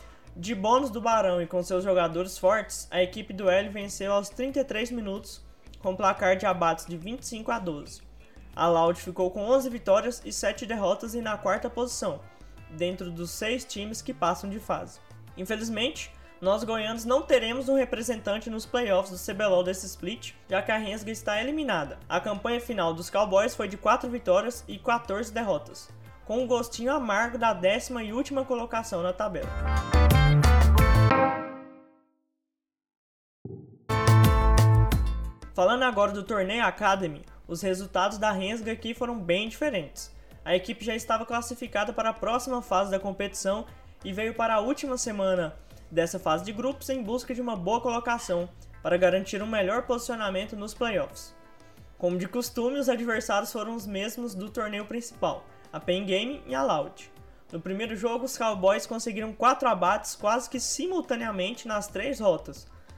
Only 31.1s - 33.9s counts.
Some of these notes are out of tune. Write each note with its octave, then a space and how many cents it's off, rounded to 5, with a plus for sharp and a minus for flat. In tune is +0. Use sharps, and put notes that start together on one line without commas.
C4 +30 D#4 +20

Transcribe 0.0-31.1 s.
De bônus do Barão e com seus jogadores fortes, a equipe do L venceu aos 33 minutos com placar de abates de 25 a 12. A Loud ficou com 11 vitórias e 7 derrotas e na quarta posição, dentro dos seis times que passam de fase. Infelizmente, nós goianos não teremos um representante nos playoffs do CBLOL desse split, já que a Rensga está eliminada. A campanha final dos Cowboys foi de 4 vitórias e 14 derrotas, com um gostinho amargo da décima e última colocação na tabela.